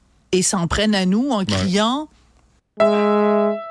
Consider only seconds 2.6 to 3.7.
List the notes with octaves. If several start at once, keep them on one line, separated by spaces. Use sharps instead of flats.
G#3 E5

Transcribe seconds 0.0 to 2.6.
et s'en prenne à nous en criant